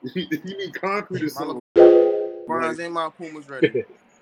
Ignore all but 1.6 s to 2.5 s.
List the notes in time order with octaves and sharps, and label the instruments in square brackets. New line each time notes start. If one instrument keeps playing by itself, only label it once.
[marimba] F4 G#4 B4 C5 D#5 G5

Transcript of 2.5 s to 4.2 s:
LeBron's Like, and my Puma's ready.